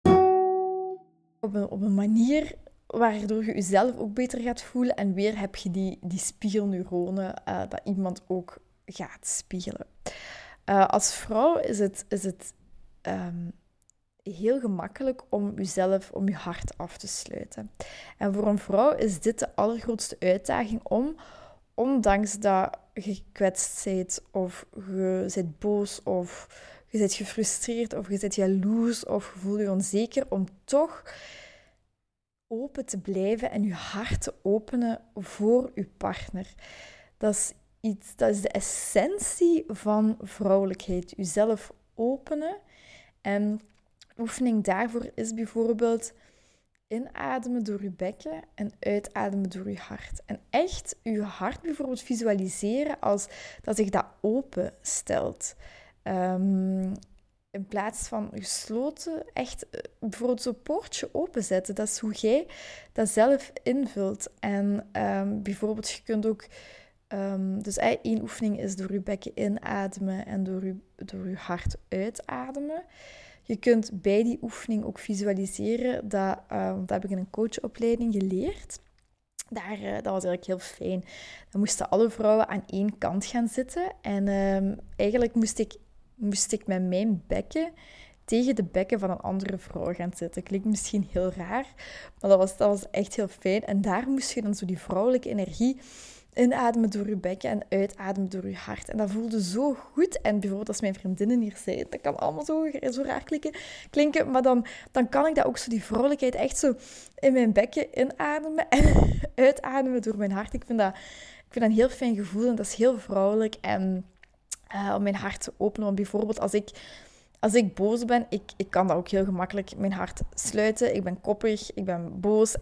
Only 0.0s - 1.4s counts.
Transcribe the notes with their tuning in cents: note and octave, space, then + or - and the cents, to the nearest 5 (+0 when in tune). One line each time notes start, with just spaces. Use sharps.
F#4 +25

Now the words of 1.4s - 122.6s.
op een, op een manier waardoor je jezelf ook beter gaat voelen. En weer heb je die, die spiegelneuronen uh, dat iemand ook gaat spiegelen. als vrouw is het, is het um, heel gemakkelijk om jezelf, om je hart af te sluiten. En voor een vrouw is dit de allergrootste uitdaging om, ondanks dat je gekwetst bent, of je bent boos, of je bent gefrustreerd, of je bent jaloers, of je voelt je onzeker, om toch open te blijven en je hart te openen voor je partner. Dat is iets, dat is de essentie van vrouwelijkheid. Jezelf openen. En oefening daarvoor is bijvoorbeeld inademen door je bekken en uitademen door je hart. En echt je hart bijvoorbeeld visualiseren als dat zich dat open stelt. Ehm, in plaats van gesloten, echt eh, bijvoorbeeld zo'n poortje openzetten. Dat is hoe jij dat zelf invult. En um, bijvoorbeeld, je kunt ook... Um, dus één oefening is door je bekken inademen en door je, door je hart uitademen. Je kunt bij die oefening ook visualiseren. Dat, uh, dat heb ik in een coachopleiding geleerd. Daar, uh, dat was eigenlijk heel fijn. Dan moesten alle vrouwen aan één kant gaan zitten. En uh, eigenlijk moest ik moest ik met mijn bekken tegen de bekken van een andere vrouw gaan zitten. Klinkt misschien heel raar, maar dat was, dat was echt heel fijn. En daar moest je dan zo die vrouwelijke energie inademen door je bekken en uitademen door je hart. En dat voelde zo goed. En bijvoorbeeld als mijn vriendinnen hier zijn, dat kan allemaal zo, zo raar klinken, klinken, maar dan, dan kan ik dat ook zo, die vrouwelijkheid, echt zo in mijn bekken inademen en uitademen door mijn hart. Ik vind dat, ik vind dat een heel fijn gevoel en dat is heel vrouwelijk. En uh, om mijn hart te openen. Want bijvoorbeeld als ik, als ik boos ben, ik, ik kan dat ook heel gemakkelijk mijn hart sluiten. Ik ben koppig, ik ben boos